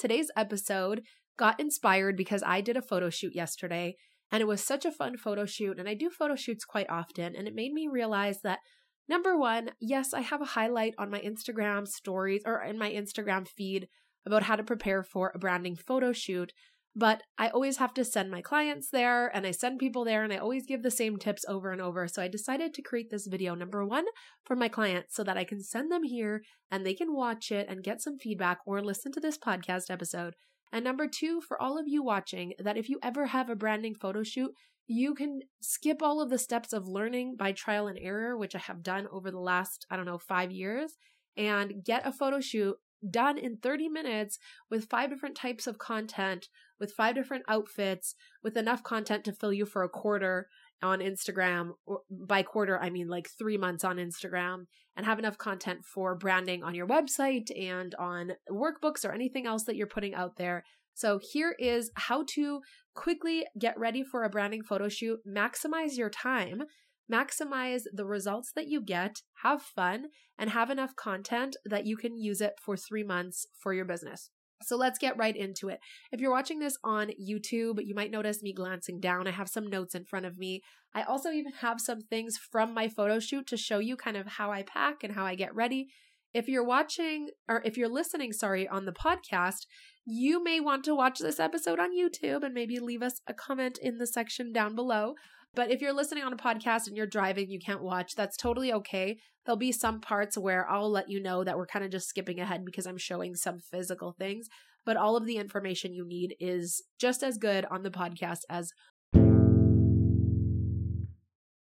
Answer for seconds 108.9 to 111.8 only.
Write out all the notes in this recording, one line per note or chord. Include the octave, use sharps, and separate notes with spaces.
F2 A2 C3